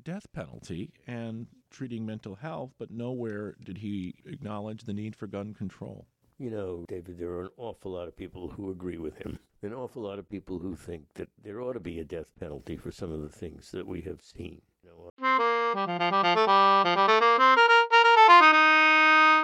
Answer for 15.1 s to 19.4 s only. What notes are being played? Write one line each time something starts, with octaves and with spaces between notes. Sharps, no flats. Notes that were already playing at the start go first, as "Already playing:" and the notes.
C4
A#3
G3
F3
F3
G3
F3
A3
G3
F3
G3
A3
A#3
C4
A#4
A#4
A#4
A#4
A4
F4
D#4
D#4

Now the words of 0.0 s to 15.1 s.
death penalty and treating mental health, but nowhere did he acknowledge the need for gun control. You know, David, there are an awful lot of people who agree with him. An awful lot of people who think that there ought to be a death penalty for some of the things that we have seen. Know,